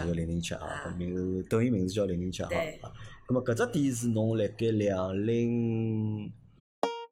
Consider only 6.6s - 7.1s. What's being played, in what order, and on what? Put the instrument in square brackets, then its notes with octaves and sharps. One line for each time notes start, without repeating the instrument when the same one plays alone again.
[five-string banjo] A#4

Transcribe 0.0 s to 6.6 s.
零零七啊啊，名字抖音名字叫零零七啊。对啊咁么搿只店是侬辣盖两零